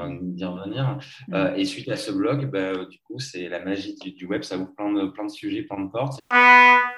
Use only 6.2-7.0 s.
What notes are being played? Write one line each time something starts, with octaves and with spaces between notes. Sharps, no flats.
B3